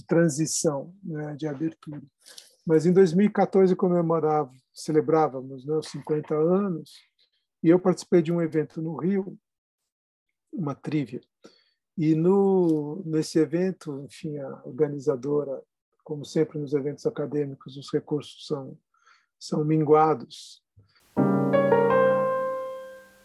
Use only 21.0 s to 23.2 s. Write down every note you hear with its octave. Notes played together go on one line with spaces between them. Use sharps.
C#3 G3 A#3 D#4
C#5
A#4
C5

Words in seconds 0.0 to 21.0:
transição, né, de abertura. Mas em 2014 comemorava, celebrávamos né, os 50 anos, e eu participei de um evento no Rio, uma trivia. E no nesse evento, enfim, a organizadora, como sempre nos eventos acadêmicos, os recursos são são minguados.